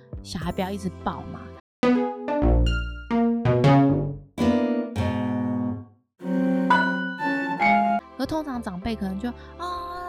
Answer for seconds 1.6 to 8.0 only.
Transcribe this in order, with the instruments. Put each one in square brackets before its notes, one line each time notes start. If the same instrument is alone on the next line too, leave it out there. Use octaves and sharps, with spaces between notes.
[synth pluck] B3
G#4
D4
A#1
F6
A#3
B2
C#3
G1
[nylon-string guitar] A#3 B3 D4 E4
G#2 B2
[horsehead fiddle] F#3 C4
[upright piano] B5 F#6
[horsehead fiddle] C#4 A5
[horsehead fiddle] G#3 F5 [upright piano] G#5 C7 C#7